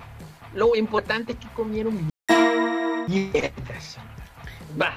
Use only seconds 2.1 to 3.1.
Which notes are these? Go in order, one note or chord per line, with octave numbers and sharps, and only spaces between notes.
A#3 E4 A#6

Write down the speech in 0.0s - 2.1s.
Lo importante es que comieron